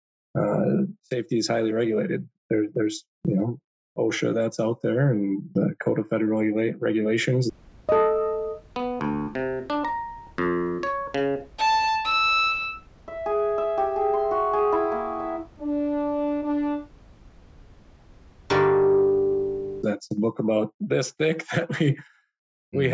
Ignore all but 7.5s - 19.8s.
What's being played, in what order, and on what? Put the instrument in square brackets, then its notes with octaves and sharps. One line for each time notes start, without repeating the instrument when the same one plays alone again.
[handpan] A4 D#5
[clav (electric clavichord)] B3
D2
C3
D4
A#5
F2
C#5
C#3
[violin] A5
E6
[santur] E5
G#4
E5
G4
G#4
C6
F#4
G#4
E4
A#3
E5
[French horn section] D4
D4
[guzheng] G2 D3 G3 A#3 D#4 F#4